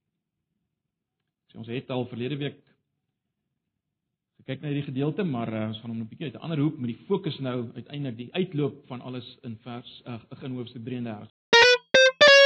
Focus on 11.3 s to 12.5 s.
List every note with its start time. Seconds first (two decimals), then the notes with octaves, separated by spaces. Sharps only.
11.53 A#4
11.62 B4
11.95 C5
12.22 D5
12.28 C#5